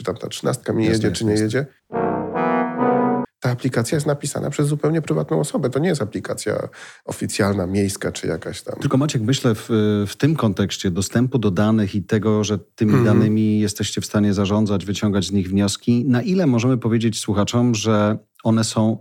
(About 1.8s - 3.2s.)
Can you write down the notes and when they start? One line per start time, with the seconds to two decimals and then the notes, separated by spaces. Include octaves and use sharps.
1.92 B1 F#2 B2 D#3 A3 A#3
2.34 E3 F#3 A#3 B3
2.77 C2 C#3 A#3 B3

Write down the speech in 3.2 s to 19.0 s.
Ta aplikacja jest napisana przez zupełnie prywatną osobę. To nie jest aplikacja oficjalna, miejska, czy jakaś tam. Tylko Maciek, myślę w, w tym kontekście dostępu do danych i tego, że tymi mhm. danymi jesteście w stanie zarządzać, wyciągać z nich wnioski, na ile możemy powiedzieć słuchaczom, że one są